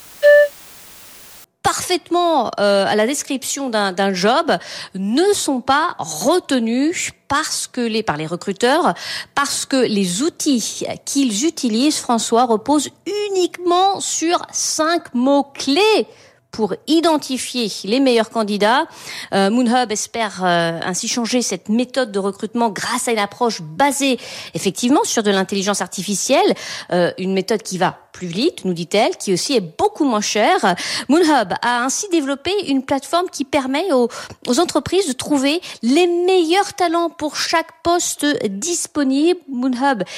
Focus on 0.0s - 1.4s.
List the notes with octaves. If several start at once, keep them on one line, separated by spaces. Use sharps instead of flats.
D5